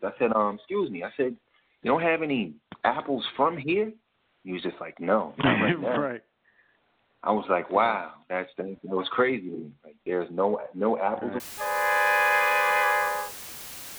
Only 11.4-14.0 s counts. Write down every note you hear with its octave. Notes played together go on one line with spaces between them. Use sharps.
G#4 B4 C5 D5 G#5